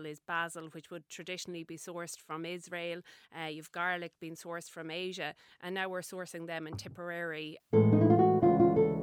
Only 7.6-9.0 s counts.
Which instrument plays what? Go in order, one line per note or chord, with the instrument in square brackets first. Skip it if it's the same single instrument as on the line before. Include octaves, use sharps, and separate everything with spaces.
[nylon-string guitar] A2 E3 G#3 A4
D#4
E4
F4
F#4
D2 C#3 E3 G#3 F4
F4
A4